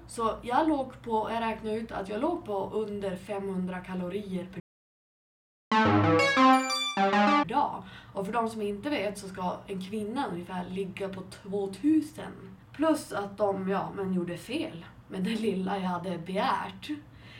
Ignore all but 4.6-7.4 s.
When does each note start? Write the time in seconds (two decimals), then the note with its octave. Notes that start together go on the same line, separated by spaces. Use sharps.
5.72 A3
5.85 G#2
6.04 E3
6.19 C#5
6.37 C4
6.53 D7
6.70 D6
6.97 G3
7.13 G#3
7.27 D4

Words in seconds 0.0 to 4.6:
Så jag låg på, jag räknade ut att jag låg på under 500 kalorier per